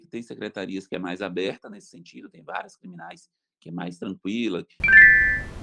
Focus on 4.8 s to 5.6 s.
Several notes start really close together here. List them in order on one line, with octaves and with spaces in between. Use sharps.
D7 G6 A6 C7 B6